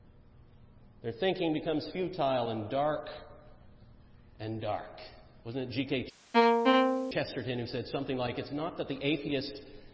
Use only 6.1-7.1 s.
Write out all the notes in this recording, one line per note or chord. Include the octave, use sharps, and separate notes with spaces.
A#3
C4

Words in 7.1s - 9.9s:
Chesterton who said something like, It's not that the atheist